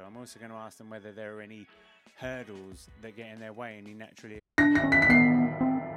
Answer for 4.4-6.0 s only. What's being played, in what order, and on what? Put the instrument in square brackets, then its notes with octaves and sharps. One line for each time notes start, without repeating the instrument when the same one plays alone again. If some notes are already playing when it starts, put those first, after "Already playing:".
[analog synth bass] D4 [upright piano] A#6
[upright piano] A#6
[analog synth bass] C#4
[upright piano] B6
B6
[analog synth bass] B3 [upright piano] C7
[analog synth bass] C4